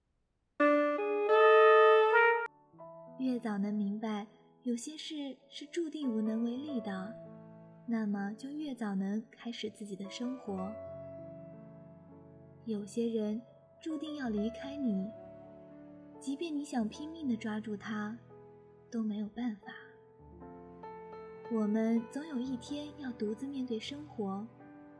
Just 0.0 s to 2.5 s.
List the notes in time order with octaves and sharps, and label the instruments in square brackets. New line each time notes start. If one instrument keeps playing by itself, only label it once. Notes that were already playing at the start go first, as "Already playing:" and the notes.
[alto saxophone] D4
G#4
[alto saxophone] A4 [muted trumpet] D#5
[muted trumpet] A#4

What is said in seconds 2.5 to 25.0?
越早能明白有些事是注定无能为力的，那么就越早能开始自己的生活。有些人注定要离开你，即便你想拼命的抓住他，都没有办法。我们总有一天要独自面对生活，